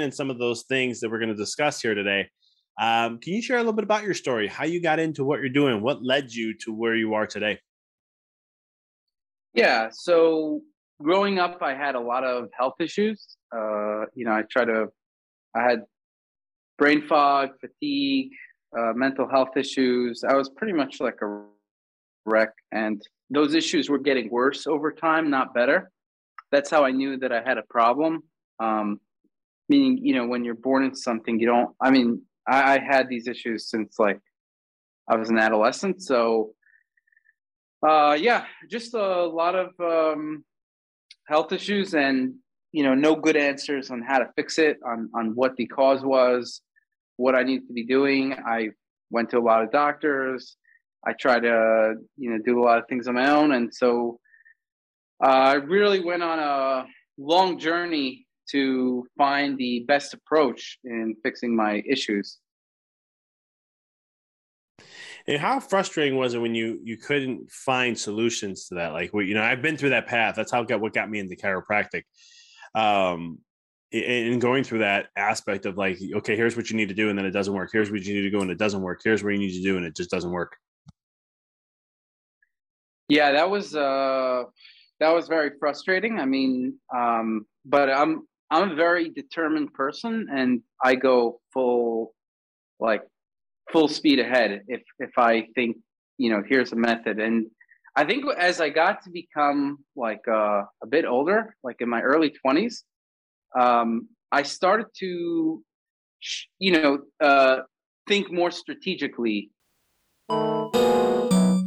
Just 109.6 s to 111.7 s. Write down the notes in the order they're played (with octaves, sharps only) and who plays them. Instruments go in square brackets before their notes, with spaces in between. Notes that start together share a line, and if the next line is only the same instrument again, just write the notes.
[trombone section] D#3 A3 [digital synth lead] B5
[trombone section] F3 G#3 F#4 [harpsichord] A#3 B3 [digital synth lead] G#5
[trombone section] D#3 B3 E4 [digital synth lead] F#3 [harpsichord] D6